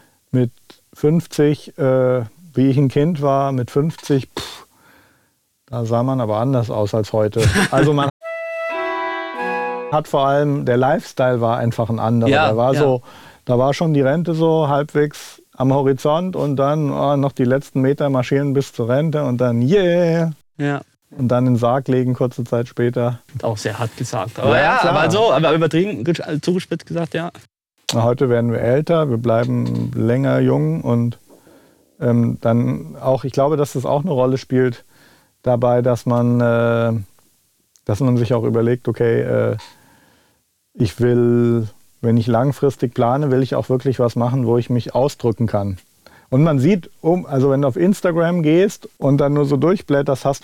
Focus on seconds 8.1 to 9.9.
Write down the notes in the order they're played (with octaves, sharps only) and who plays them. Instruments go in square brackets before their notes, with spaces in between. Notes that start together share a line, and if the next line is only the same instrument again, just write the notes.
[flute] E5
[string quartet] E4 F#4 G4
[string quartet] F#3 B3 [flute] G#5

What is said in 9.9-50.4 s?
hat vor allem, der Lifestyle war einfach ein anderer. Ja, da war ja. so, da war schon die Rente so halbwegs am Horizont und dann oh, noch die letzten Meter marschieren bis zur Rente und dann yeah. Ja und dann in den Sarg legen, kurze Zeit später. Auch sehr hart gesagt. Aber ja, ja aber so, aber übertrieben, zugespitzt gesagt, ja. Heute werden wir älter, wir bleiben länger jung und ähm, dann auch, ich glaube, dass das auch eine Rolle spielt dabei, dass man, äh, dass man sich auch überlegt, okay, äh, ich will, wenn ich langfristig plane, will ich auch wirklich was machen, wo ich mich ausdrücken kann. Und man sieht, um, also wenn du auf Instagram gehst und dann nur so durchblätterst, hast